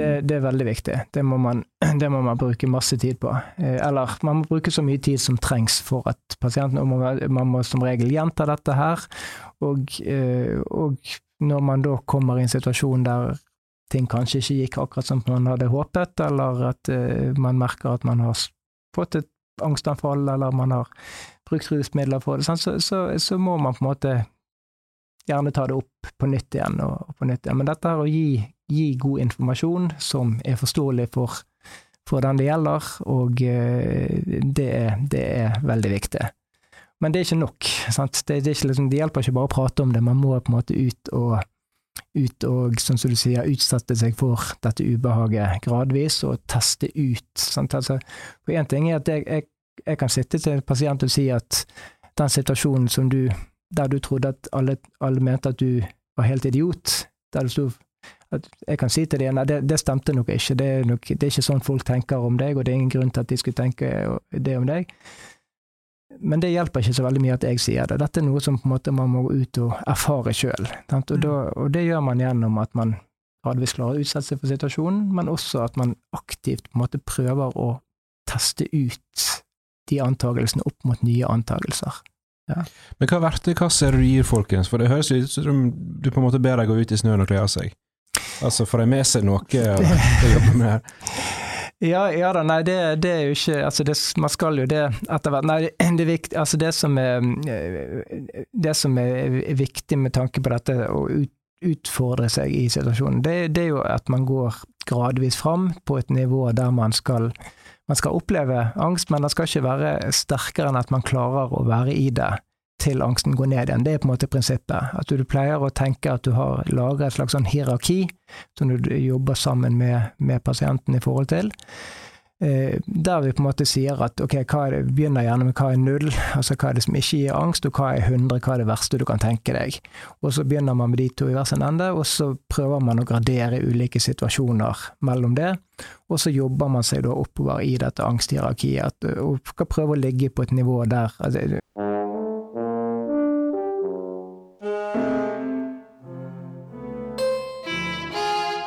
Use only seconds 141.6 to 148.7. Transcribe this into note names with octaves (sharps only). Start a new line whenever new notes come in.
G#2
A3
A#2
D4
G4
F#2
G#3
C3 A3
C3 F3
C#2 A3 B3
C5
D2 B2 F3 E4
E2 F4 G#4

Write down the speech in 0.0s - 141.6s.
Det, det, det, er veldig viktig. Må, man, det må, man, bruke masse tid på. Eh, eller man må bruke så mye tid som trengs for at pasienten og man, man må som regel gjenta dette her. Og, eh, og når man da kommer i en situasjon der ting kanskje ikke gikk akkurat som man hadde håpet, eller at uh, man merker at man har fått et angstanfall, eller man har brukt rusmidler for det, så, så, så, må man på en måte gjerne ta det opp på nytt igjen og, på nytt igjen. Men dette er å gi, gi, god informasjon som er forståelig for, for den det gjelder, og uh, det, det, er, veldig viktig. Men det er ikke nok. Det, det, ikke liksom, det hjelper ikke bare å prate om det, man må på en måte ut og ut og, som du sier, utsette seg for dette ubehaget gradvis, og teste ut. Sant? Altså, for én ting er at jeg, jeg, jeg, kan sitte til en pasient og si at den situasjonen som du, der du trodde at alle, alle mente at du var helt idiot, der det sto at jeg kan si til dem at det, det stemte nok ikke, det er, nok, det er ikke sånn folk tenker om deg, og det er ingen grunn til at de skulle tenke det om deg. Men det hjelper ikke så veldig mye at jeg sier det. Dette er noe som på en måte man må ut og erfare sjøl. Og, mm. og, det gjør man gjennom at man gradvis klarer å utsette seg for situasjonen, men også at man aktivt på en måte prøver å teste ut de antagelsene opp mot nye antagelser. Ja. Men hva verktøykasse er det du gir, folkens? For det høres ut som du på en måte ber dem gå ut i snøen og kle av seg. Altså, får de med seg noe å jobbe med her? Ja, ja da, nei, det, det, er jo ikke altså det, Man skal jo det etter hvert. Nei, det, viktig, altså det, som er, det som er viktig med tanke på dette, å ut, utfordre seg i situasjonen, det, det, er jo at man går gradvis fram på et nivå der man skal, man skal oppleve angst, men det skal ikke være sterkere enn at man klarer å være i det til angsten går ned igjen. Det er på en måte prinsippet. At du, pleier å tenke at du har laget et slags sånn hierarki som du jobber sammen med, med pasienten i forhold til. Eh, der vi på en måte sier at ok, hva er det, begynner gjerne med hva er null, altså hva er det som ikke gir angst, og hva er 100, hva er det verste du kan tenke deg. Og så begynner man med de to i hver sin ende, og så prøver man å gradere ulike situasjoner mellom det. Og så jobber man seg da oppover i dette angsthierarkiet, og skal prøve å ligge på et nivå der altså,